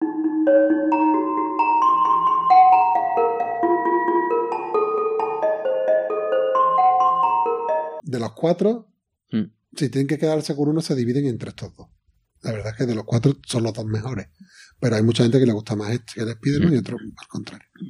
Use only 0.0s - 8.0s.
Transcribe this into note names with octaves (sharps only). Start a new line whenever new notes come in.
D#4
D#4
C#5
D#4
A#5
F#4
F#4
A#5
C6
C6
C6
F#5
A#5
F5
A#4
F5
F4
F4
F4
A#4
A5
A4
A4
A5
D#5
C5
D#5
A4
C5
C6
F#5
C6
A#5
A#4
D#5